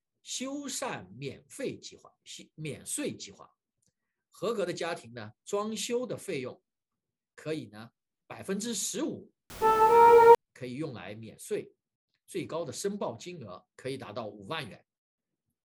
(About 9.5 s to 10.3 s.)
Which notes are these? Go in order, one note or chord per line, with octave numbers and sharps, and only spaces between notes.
A4
A#4